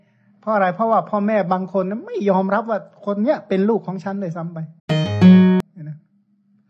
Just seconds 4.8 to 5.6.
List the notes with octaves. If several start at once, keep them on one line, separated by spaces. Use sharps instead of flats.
D#3 D#5
G#2
F#3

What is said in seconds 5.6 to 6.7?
นะ